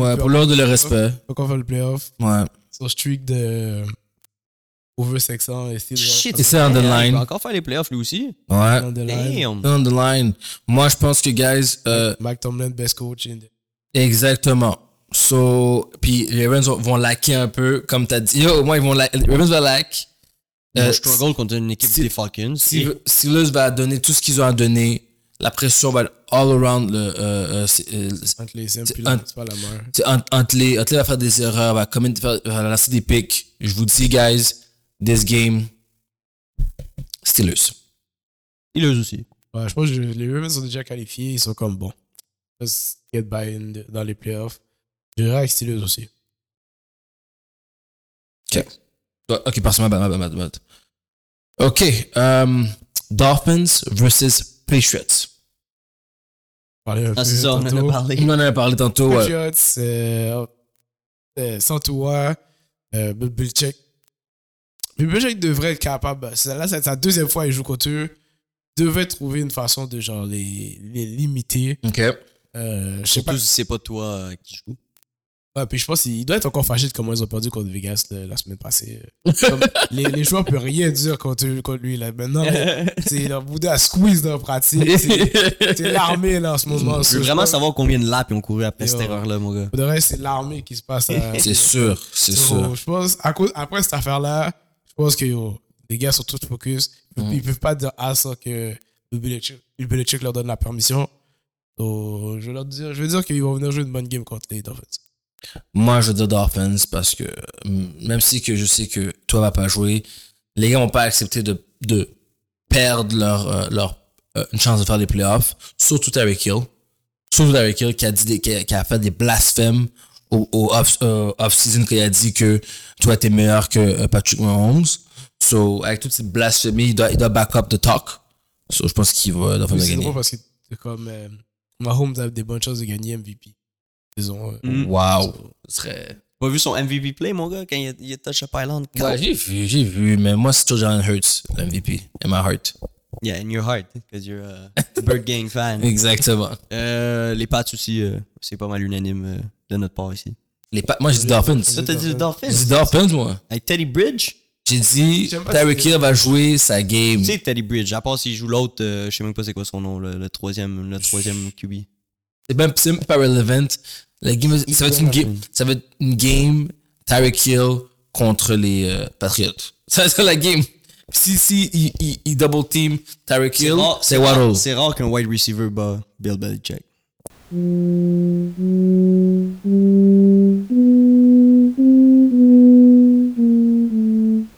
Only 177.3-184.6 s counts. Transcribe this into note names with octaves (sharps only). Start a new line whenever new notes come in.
F3
F#3
G3
B3
C4
B3
A#3
A3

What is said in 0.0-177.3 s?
ouais, pour l'heure de le respect. Faut qu'on fasse le playoff. Ouais. Son streak de over 600 et still Shit, C'est on the Il line. va encore faire les playoffs, lui aussi. Ouais. on the line. Damn. On the line. Moi, je pense que, guys, euh, Mike Tomlin, best coach in the... exactement. So, puis les Ravens vont- laquer un peu, comme t'as dit. Yo, moi, ils vont la- les Ravens vont lack. Ils Euh, struggle contre une équipe si- des Falcons. Steelers va donner tout ce qu'ils ont à donner. La pression va être all around le, euh, euh, c'est- euh, Entre les Sims C'est puis un- c'est pas la meilleure. c'est entre, entre les, entre les va faire des erreurs, va, commettre, va lancer des picks. Je vous dis, guys, this game, Steelers. Eux aussi. Ouais, je pense que les Ravens sont déjà qualifiés, ils sont comme bon. Get by in- dans les playoffs. Je dirais avec Steelers aussi. Ok. Ouais, Ok, passe-moi, ma bad, ma bad, ma bad. Ok, um, Dolphins versus Patriots. Parler un Ah, peu c'est ça, on en a parlé. On en a parlé tantôt. ouais. Patriots, euh, euh, Santua, euh, Bill Belichick. Bill Belichick devrait être capable. c'est- Là, c'est sa deuxième fois qu'il joue contre eux. Devrait trouver une façon de genre les, les limiter. Ok. Euh, je sais pas. Si c'est pas toi euh, qui joue. Ouais, puis je pense qu'il doit être encore fâché de comment ils ont perdu contre Vegas là, la semaine passée. Comme, les, les joueurs peuvent rien dire contre, contre lui. Là. Maintenant, c'est leur Bouddha squeeze dans la pratique. C'est l'armée là en ce moment. Je veux vraiment savoir combien de laps ils ont couru après cette erreur-là, mon gars. De vrai, c'est l'armée qui se passe à. C'est sûr, c'est So, sûr. Je pense, à cause, après cette affaire-là, je pense que yo, les gars sont tous focus. Ils, Mm. ils peuvent pas dire ah ça que Bill Belichick, leur donne la permission. So, je vais leur dire, je vais dire qu'ils vont venir jouer une bonne game contre les Dolphins. Moi, je dire Dolphins parce que mm, même si que je sais que toi vas pas jouer, les gars vont pas accepter de, de perdre leur, euh, leur euh, une chance de faire des playoffs. Surtout Tyreek Hill. Surtout Tyreek Hill qui a, dit des- qui a, qui a fait des blasphèmes au, au off, euh, off-season quand il a dit que toi t'es meilleur que euh, Patrick Mahomes. So, avec toutes ces blasphémies, il doit, il doit back up the talk. So, je pense qu'il va, va C'est gagner. drôle parce que c'est comme euh, Mahomes a des bonnes chances de gagner MVP. Ils ont. euh, Mm. Wow. Ce serait, Pas vu son MVP play, mon gars, quand il il a touch up Island? Ouais, j'ai vu, j'ai vu, mais moi, c'est toujours Jalen Hurts, le MVP, in my heart. Yeah, in your heart, because you're a Bird Gang fan. Exactement. Euh, les Pats aussi, euh, c'est pas mal unanime euh, de notre part ici. Les pa- moi, j'ai dit Dolphins. Toi, t'as dit les J'ai Dolphins? dit Dolphins, moi. Avec Teddy Bridge? J'ai dit, Tyreek Hill va jouer sa game. Tu sais Teddy Bridge, à part s'il joue l'autre, euh, je sais même pas c'est quoi son nom, le, le troisième, le troisième QB. C'est même, pas relevant. La game, ça va être une game, ça va être une game Tyreek Hill contre les euh, Patriots. Ça va être la game? Si, si, il, il, il double team Tyreek Hill, c'est Waddle. C'est rare qu'un wide receiver bat Bill Belichick.